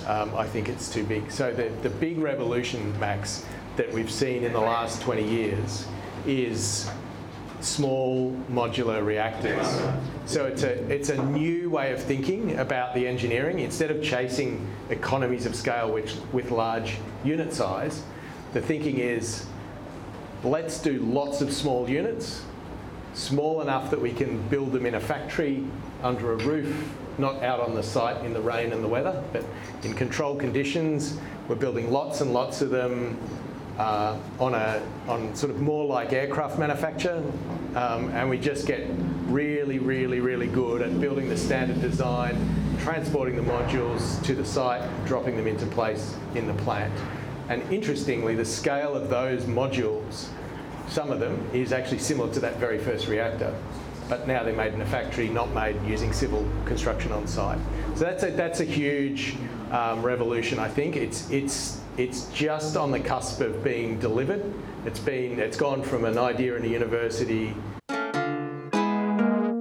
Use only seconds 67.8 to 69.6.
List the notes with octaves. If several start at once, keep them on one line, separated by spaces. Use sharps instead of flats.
A3 A#3 C#4
C#2 D3 F4
G#3 B3 E4 G#4 B4
A#3